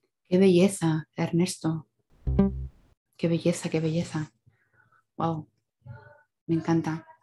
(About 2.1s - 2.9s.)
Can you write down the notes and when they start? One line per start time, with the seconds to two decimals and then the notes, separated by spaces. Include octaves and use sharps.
2.27 C2
2.39 G3